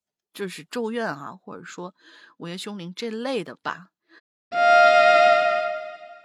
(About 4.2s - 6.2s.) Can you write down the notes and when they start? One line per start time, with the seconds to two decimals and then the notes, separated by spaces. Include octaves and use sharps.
4.55 D#5 F5